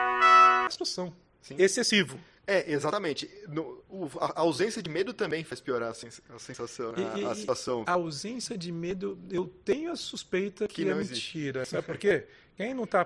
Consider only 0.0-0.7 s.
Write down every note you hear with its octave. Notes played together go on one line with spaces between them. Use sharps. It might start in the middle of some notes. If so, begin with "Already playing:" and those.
Already playing: B3 F#4
E5